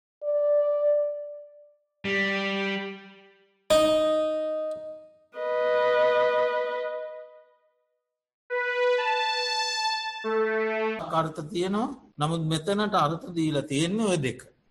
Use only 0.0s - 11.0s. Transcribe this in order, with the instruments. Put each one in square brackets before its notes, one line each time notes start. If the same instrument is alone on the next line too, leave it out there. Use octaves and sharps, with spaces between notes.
[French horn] D5
[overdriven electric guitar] G3
[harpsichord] D#4
[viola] B4 D#5
[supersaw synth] B4
A5
A3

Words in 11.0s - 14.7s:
කර්ත තියෙනවා නමුත් මෙතනට අර්ථ දීල තියෙන්නේ ඔය දෙක.